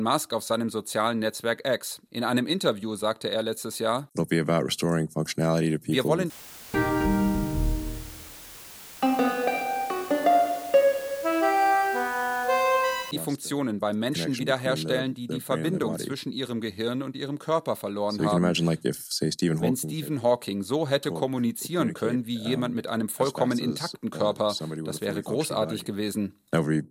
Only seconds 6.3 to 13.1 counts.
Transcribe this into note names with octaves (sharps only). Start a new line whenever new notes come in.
D#1 D#3 G4 A#4
F#2 G3 A#4
D3 D4
D#1
C4
B3
G5
F#4
D4
F5
C#5
E4
G4
B3
C5
B5